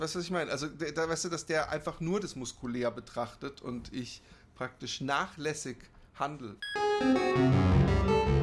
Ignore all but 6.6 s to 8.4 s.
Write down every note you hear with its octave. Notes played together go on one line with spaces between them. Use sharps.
G#6
G#4
C4
F#4
C3
F#2
C#2
G3
A4
C#2